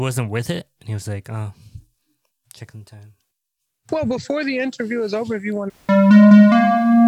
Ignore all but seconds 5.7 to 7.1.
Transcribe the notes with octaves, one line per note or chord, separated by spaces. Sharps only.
G3
G#3
G#3
A#3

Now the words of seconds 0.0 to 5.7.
wasn't with it and he was like, "Oh, chicken time." well, before the interview is over, if you want